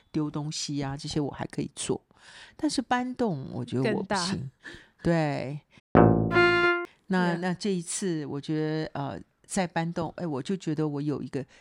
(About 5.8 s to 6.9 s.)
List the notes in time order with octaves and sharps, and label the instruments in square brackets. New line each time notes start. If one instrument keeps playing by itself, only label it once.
[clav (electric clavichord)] A1 A#2
[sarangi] F4